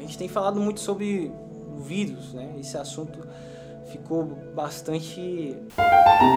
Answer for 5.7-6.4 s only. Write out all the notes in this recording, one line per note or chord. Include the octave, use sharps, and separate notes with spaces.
F5
G5
A5
C3 A#5